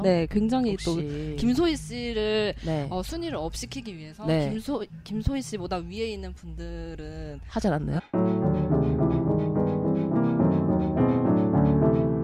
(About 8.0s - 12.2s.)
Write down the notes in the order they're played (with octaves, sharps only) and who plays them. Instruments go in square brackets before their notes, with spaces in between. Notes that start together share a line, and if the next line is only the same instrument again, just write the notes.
[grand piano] A2 F#3 A3
D#2 D3 F#3
D2 C3 D#3 G#3
C#2 C3 E3
G2 D#3 G#3
G2 D#3 G#3 B3 D#4
G2 E3 G#3 C4
C3 E3 G3 A#3
F#2 D#3 F#3 A3 C4
D#2 D#3 F#3
B2 G#3 C4 E4
A2 F#3 A3 D4
D2 D3 F#3 A3 C#4
C3 E3 A3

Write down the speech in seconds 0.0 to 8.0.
네 굉장히 혹시 또 김소희 씨를 네 어, 순위를 업 시키기 위해서 네. 김소 김소희 씨보다 위에 있는 분들은 하지 않았나요?